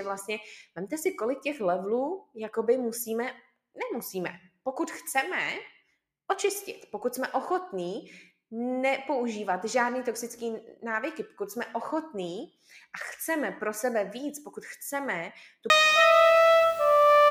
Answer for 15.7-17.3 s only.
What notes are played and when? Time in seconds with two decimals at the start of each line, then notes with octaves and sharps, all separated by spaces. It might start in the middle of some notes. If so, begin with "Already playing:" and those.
Already playing: D#5
15.97 E5
16.80 D5